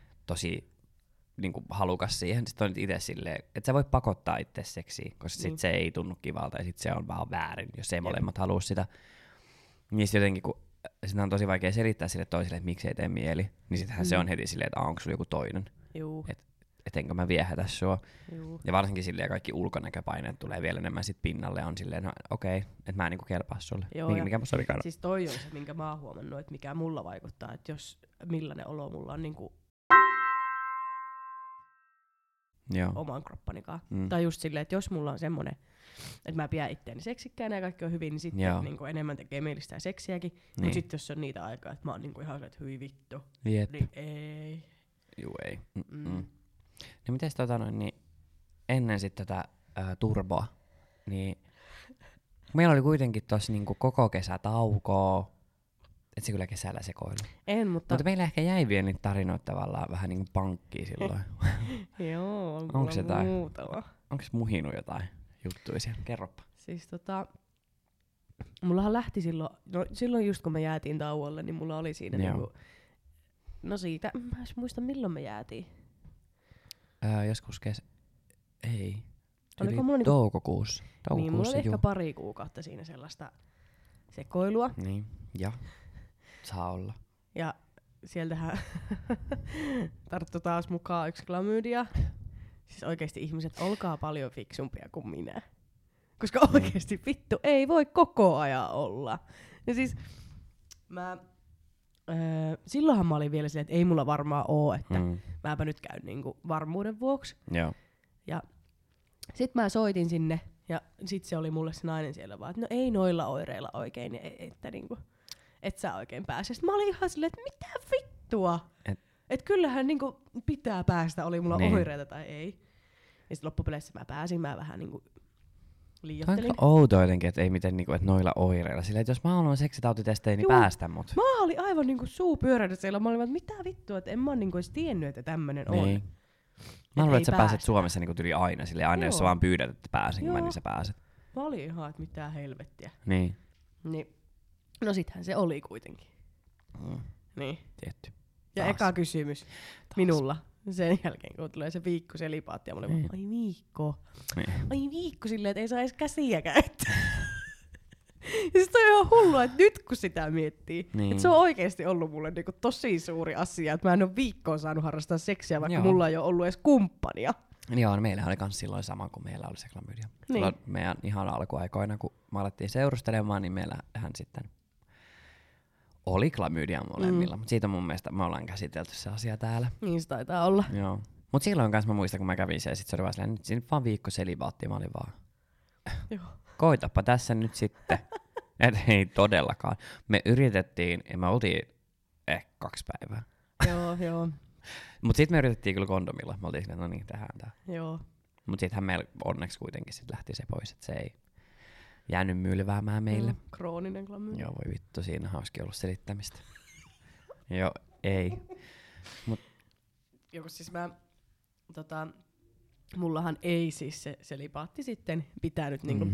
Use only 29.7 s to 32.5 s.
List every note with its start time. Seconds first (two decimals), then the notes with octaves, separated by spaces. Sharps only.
29.90 C6 E6 G6 A#6 B6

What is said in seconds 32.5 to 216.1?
Joo. oman kroppanikaan. Mm. Tai just silleen, että jos mulla on semmoinen, että mä pidän itteeni seksikkäänä ja kaikki on hyvin, niin sitten Joo. niin kuin enemmän tekee mielistä ja seksiäkin. Niin. Mutta sitten jos on niitä aikaa, että mä oon niin kuin ihan että hyi vittu, Jep. niin ei. Juu, ei. Mm. Mm. No mites tota noin, niin ennen sitten tätä ää, turboa, niin meillä oli kuitenkin tossa niinku koko kesä taukoa, et se kyllä kesällä sekoilu. En, mutta, Mutta meillä ehkä jäi vielä niitä tarinoita tavallaan vähän niinku pankkiin silloin. joo, on Onks mulla jotain? muutama. Onko muhinut jotain juttuja siellä? Kerropa. Siis tota, mullahan lähti silloin, no silloin just kun me jäätiin tauolle, niin mulla oli siinä Joo. niinku, no siitä, mä en muista milloin me jäätiin. Ää, joskus kes... Ei. Tyyli mulla niinku- toukokuussa. Toukokuussa, niin, mulla oli juu. ehkä pari kuukautta siinä sellaista sekoilua. Niin, ja. Saa olla. Ja sieltähän tarttu taas mukaan yksi klamydia. Siis oikeasti ihmiset, olkaa paljon fiksumpia kuin minä. Koska oikeasti vittu ei voi koko ajan olla. Ja siis mä, öö, silloinhan mä olin vielä silleen, että ei mulla varmaan oo, että Mm. mäpä nyt käyn niinku varmuuden vuoksi. Joo. Ja sit mä soitin sinne ja sit se oli mulle se nainen siellä vaan, että no ei noilla oireilla oikein, e- että niinku, et sä oikein pääse. Sit mä olin ihan silleen, että mitä vittua? Et, Et kyllähän niinku pitää päästä, oli mulla Niin. niin. oireita tai ei. Ja sit loppupeleissä mä pääsin, mä vähän niinku Tämä on liiottelin. kyllä outo jotenkin, että ei miten niinku, että noilla oireilla. Sillä, että jos mä haluan seksitautitestejä, niin Juu. päästä mut. Mä olin aivan niinku suu pyöränyt siellä. Mä olin vaan, että mitä vittua, että en mä niinku edes tiennyt, että tämmönen on. Niin. Mä luulen, että sä pääset. Suomessa niinku tyli aina, sille aina jos sä Joo. vaan pyydät, että pääsenkö mä, Joo. niin sä pääset. Mä olin ihan, että mitä helvettiä. Niin. Niin. No sittenhän se oli kuitenkin. Mm. Niin. Tietty. Ja Taas. eka kysymys minulla. Sen jälkeen, kun tulee se viikko selipaatti, ja mä olin Niin. ai viikko. Niin. Ai viikko silleen, että ei saa edes käsiä käyttää. Ja sitten on ihan hullua, että nyt kun sitä miettii, Niin. että se on oikeasti ollut mulle niinku tosi suuri asia, että mä en ole viikkoon saanut harrastaa seksiä, vaikka Joo. mulla ei ole ollut edes kumppania. Joo, no meillähän oli kans silloin sama kuin meillä oli se klamydia. Niin. Silloin meidän ihan alkuaikoina, kun me alettiin seurustelemaan, niin meillähän sitten oli klamydia molemmilla. Mm. Mutta siitä mun mielestä me ollaan käsitelty se asia täällä. Niin se taitaa olla. Joo. Mutta silloin kanssa mä muistan, kun mä kävin se, ja sit se oli vaan silleen, nyt siinä vaan viikko selibaatti, mä olin vaan, Joo. Koitapa tässä nyt sitten. Et ei todellakaan. Me yritettiin, ja me oltiin ehkä kaksi päivää. joo, joo, Mutta sitten me yritettiin kyllä kondomilla. Me oltiin silleen, no niin, tehdään tää. joo. Mutta sittenhän meillä onneksi kuitenkin sit lähti se pois, että se ei jäänyt mylväämään meille. Mm, krooninen klamydia. Joo, voi vittu, siinä hauski ollut selittämistä. Joo, ei. Mut, Joku siis mä, tota, mullahan ei siis se selipaatti sitten pitänyt niinku Mm.